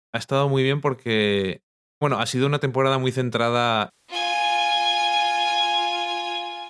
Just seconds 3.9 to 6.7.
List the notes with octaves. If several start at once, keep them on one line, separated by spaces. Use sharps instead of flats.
F4 G#5